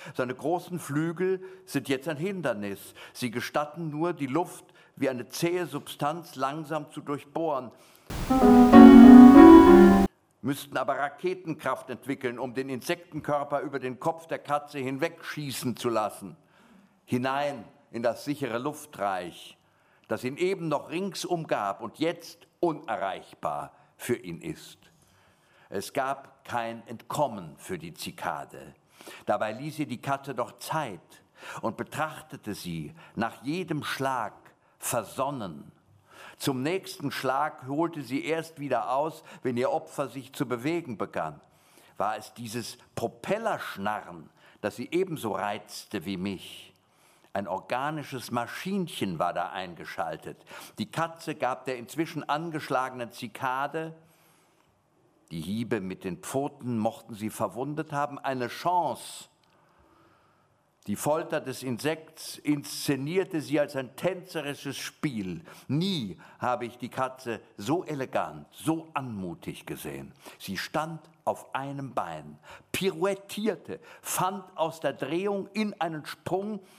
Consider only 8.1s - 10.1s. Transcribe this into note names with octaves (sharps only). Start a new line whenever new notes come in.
C4
G#3 B3
A#3 C#4 F#4
A#3
G#3 B3
C#4 E4 F#4
G3 F4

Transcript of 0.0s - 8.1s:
Seine großen Flügel sind jetzt ein Hindernis. Sie gestatten nur, die Luft wie eine zähe Substanz langsam zu durchbohren